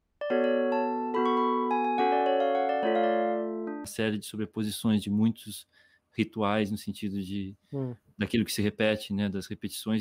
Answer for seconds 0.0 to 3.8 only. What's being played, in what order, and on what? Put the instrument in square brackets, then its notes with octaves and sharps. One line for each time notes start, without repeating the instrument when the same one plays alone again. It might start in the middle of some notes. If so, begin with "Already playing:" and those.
[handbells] D5
B3 F#4 A4 C#5
C#5
A5
B3 F#4 A4 B5
C#6
B5
G#5
G#5
C#4 F#4 A4 F#5
D5
C#5
F5
F#5
D5
A3 F4 A4 C#5
F5
D5
D4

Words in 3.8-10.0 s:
série de sobreposições de muitos rituais, no sentido de hum. daquilo que se repete, né? Das repetições